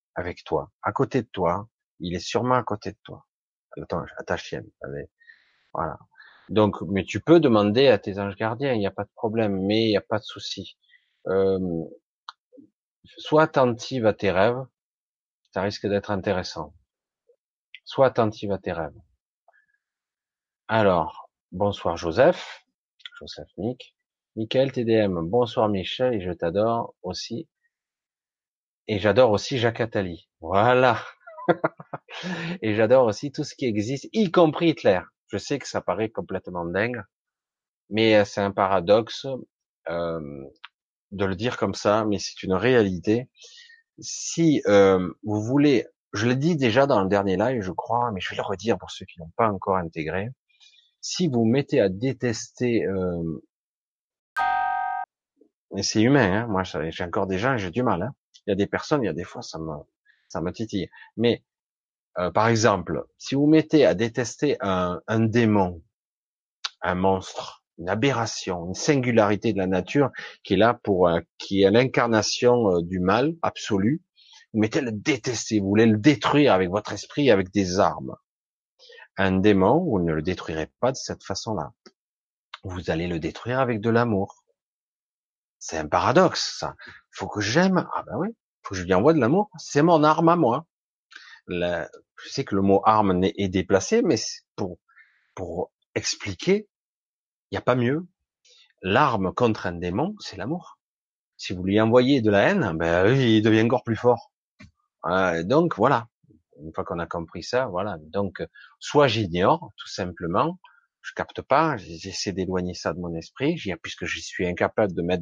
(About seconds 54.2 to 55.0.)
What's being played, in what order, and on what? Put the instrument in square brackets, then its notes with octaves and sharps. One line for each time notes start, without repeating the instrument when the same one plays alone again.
[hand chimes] F#5 G5 A#5 D#6 G6